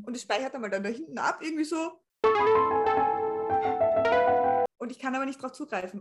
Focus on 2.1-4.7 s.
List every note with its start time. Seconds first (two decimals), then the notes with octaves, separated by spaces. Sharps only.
2.24 A4 C#6
2.35 G#4 B5
2.47 A4
2.55 C6
2.71 G#5
2.84 A4 G5
2.97 G#5
3.50 G5
3.65 F#5
3.81 E5
3.96 E5
4.05 A#4
4.12 B4 F5
4.27 F#5
4.44 G5